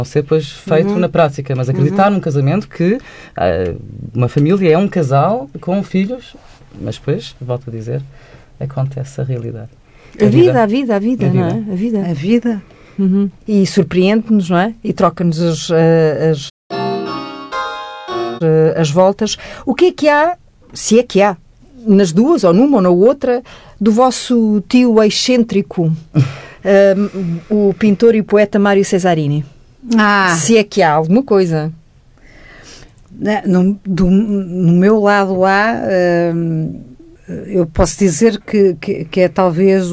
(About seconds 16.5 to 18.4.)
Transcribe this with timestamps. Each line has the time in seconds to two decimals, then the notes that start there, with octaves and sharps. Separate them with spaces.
16.71 C2 A#3 A5
17.06 C#4 D#4
17.52 A#4 C5 D#5 G#5 C6
18.08 A#2 F#4